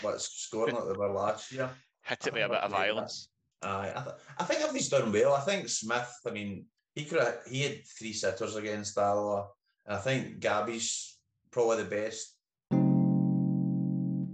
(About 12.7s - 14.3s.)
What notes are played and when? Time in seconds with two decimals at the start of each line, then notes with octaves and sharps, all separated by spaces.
12.71 C#3 F#3 A3 C4 D#4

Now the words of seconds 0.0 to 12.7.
like, scoring like they were last year. Hit it with a bit of violence. Uh, I, th- I think everything's done well. I think Smith, I mean, he could have, he had three sitters against Alloa, and I think Gabby's probably the best